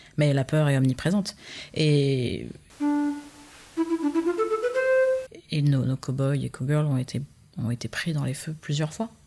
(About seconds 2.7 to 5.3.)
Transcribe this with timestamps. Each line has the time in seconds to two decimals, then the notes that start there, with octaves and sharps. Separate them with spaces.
2.80 D4
3.77 E4
3.90 E4
4.02 D4
4.14 E4
4.26 F4
4.38 A4
4.50 A4
4.62 B4
4.74 C5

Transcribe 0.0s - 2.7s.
Mais la peur est omniprésente. Et,